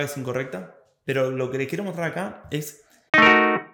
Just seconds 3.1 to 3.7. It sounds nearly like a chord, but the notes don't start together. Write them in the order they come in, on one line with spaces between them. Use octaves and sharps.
D#4 A3 A#4 F#4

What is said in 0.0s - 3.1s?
hago es incorrecta, pero lo que les quiero mostrar acá es